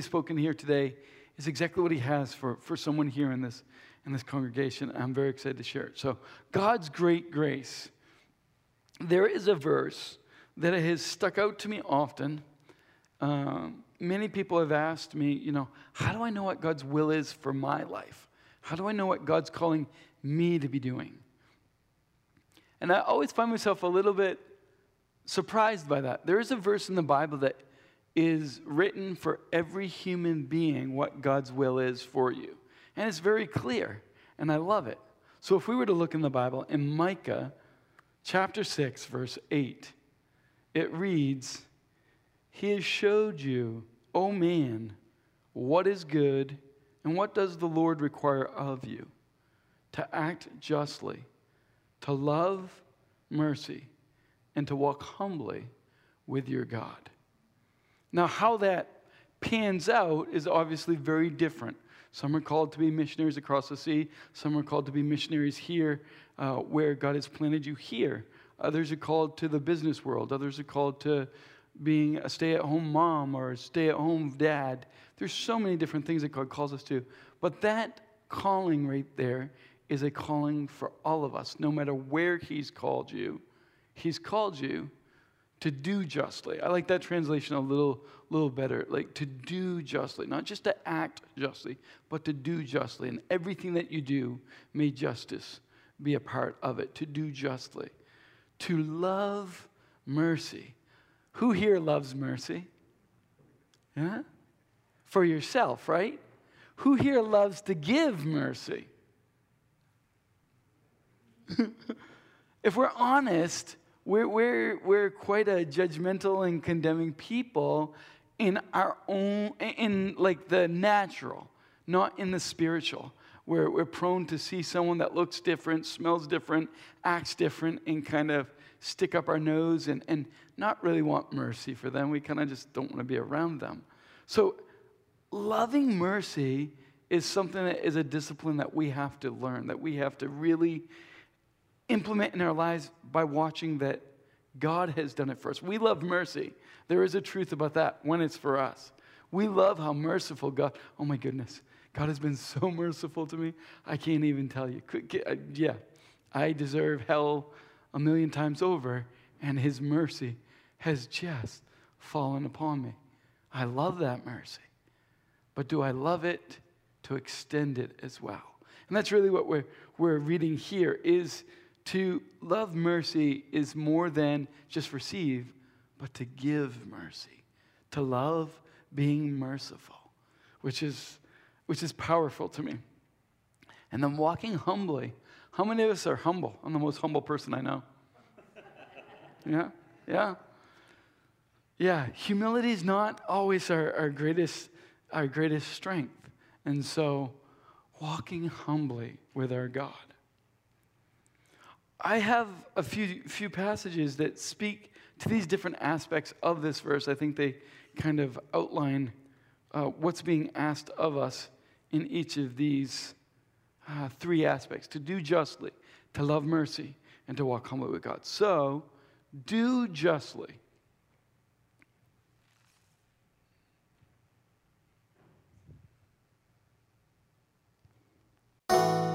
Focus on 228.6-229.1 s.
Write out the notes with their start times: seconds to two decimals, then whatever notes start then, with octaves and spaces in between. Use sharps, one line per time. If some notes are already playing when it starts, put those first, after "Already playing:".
228.70 A2 E3 F#4